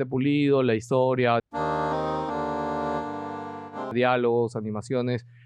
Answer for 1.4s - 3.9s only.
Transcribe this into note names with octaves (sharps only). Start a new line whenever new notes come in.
D#2 D#3 A#3 D4
C4 D#4
D#2 D3 A#3 D4
G2 D3
C3 G#3 C4